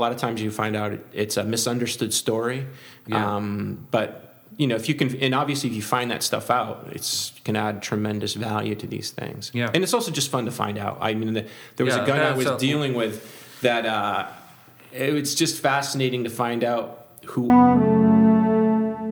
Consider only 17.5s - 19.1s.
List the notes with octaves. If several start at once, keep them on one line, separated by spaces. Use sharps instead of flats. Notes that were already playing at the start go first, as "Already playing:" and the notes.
Already playing: F#2 C#3 B3
A3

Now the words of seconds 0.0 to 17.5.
lot of times you find out it, it's a misunderstood story. Yeah. Um, but you know, if you can, and obviously if you find that stuff out, it's can add tremendous value to these things. Yeah. And it's also just fun to find out. I mean, the, there was Yeah, a gun I was a- dealing with that. Uh, it was just fascinating to find out who